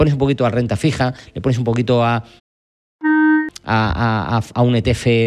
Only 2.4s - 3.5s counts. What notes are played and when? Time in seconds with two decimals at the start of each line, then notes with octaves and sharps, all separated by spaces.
3.04 D#4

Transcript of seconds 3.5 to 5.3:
a, a un ETF